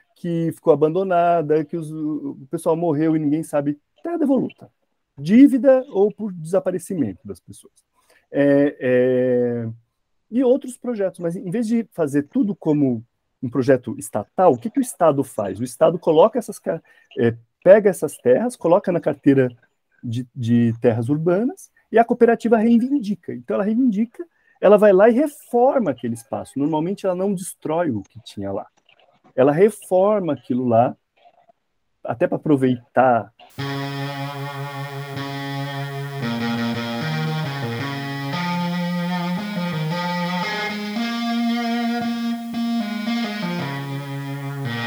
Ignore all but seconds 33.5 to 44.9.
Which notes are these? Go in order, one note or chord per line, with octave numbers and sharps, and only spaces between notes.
C#3
C#3
A#2
A#2
A#2
A#2
D#3
D#3
C#3
A#2
C#3
F3
G#3
F3
D#3
F3
G#3
G#3
A#3
A#3
A#3
G#3
A#3
G#3
F3
C#3
A#2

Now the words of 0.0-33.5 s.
que ficou abandonada, que os, o pessoal morreu e ninguém sabe. Terra devoluta dívida ou por desaparecimento das pessoas. É, é, e outros projetos, mas em vez de fazer tudo como um projeto estatal, o que, que o Estado faz? O Estado coloca essas, é, pega essas terras, coloca na carteira de, de terras urbanas e a cooperativa reivindica. Então ela reivindica, ela vai lá e reforma aquele espaço. Normalmente ela não destrói o que tinha lá. Ela reforma aquilo lá, até para aproveitar